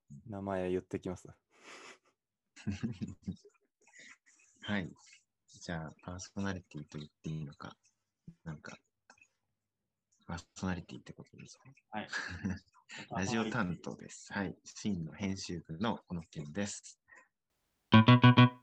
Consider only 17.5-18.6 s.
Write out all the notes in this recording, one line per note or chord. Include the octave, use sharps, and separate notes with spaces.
A2
B2
B2
B2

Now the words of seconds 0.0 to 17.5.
名前言ってきます。はい。じゃあ、パーソナリティと言っていいのか。なんか、パーソナリティってことですね。はい。ラジオ担当です。はい。真の編集部の小野健です。